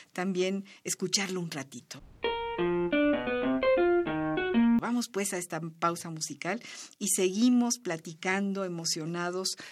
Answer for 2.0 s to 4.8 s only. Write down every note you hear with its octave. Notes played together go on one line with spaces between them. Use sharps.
A#4
F3
D4
B2
B3
C3
C5
F4
D#3
F#4
A#3